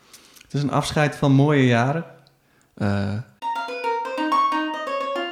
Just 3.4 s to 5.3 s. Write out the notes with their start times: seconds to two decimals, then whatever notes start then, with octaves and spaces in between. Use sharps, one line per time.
3.42 A#5
3.55 F5
3.68 B4
3.84 A#4
4.05 C5
4.18 D#4
4.32 C#6
4.52 D#4
4.74 D#5
4.87 C#5
5.00 C#5
5.16 F4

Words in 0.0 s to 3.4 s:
Het is een afscheid van mooie jaren. Eh,